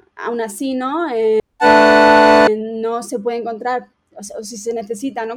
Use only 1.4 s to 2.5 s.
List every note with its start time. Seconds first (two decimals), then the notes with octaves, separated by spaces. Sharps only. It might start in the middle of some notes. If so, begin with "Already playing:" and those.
1.61 A3 D4 B4 F#5 A5